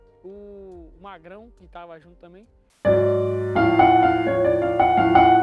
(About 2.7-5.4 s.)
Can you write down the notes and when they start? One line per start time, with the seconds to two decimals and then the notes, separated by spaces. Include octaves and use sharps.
2.85 G#2 F#3 D5
3.55 A2 F3 F5
3.79 F#5
4.03 F5
4.26 A2 F3 C#5
4.44 D5
4.62 F5
4.80 F#5
4.97 A2 F3 F5
5.15 F#5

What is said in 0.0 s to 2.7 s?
o Magrão, que estava junto também,